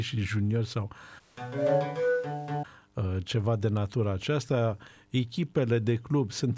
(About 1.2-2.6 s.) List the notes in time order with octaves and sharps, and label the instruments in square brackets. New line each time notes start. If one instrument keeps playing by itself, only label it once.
[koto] B2
C#3
[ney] D5
[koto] D3 [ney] C#5
[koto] E3
[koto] E3 [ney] B4
[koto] D3
D3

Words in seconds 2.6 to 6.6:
uh, ceva de natura aceasta. Echipele de club sunt